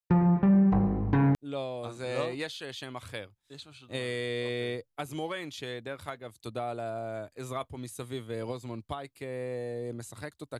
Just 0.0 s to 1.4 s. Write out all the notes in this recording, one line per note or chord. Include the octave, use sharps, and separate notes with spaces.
F3
G3
G#1
C#3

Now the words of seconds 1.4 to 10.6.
לא, אה, זה, לא? יש שם אחר. יש משהו... אה, אז מורן, שדרך אגב, תודה על העזרה פה מסביב, רוזמונד פייק אה, משחקת אותה,